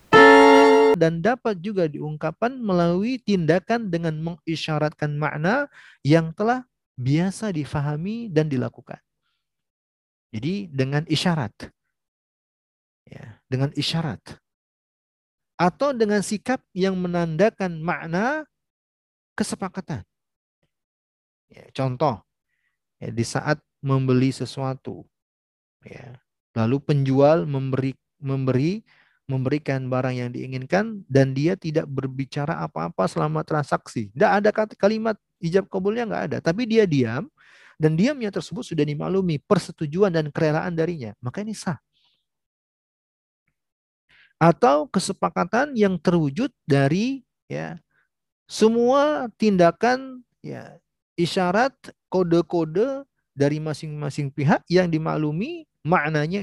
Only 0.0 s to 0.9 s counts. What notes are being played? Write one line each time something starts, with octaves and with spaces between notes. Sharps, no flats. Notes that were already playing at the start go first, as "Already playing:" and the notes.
C#4 A4 F5 A#5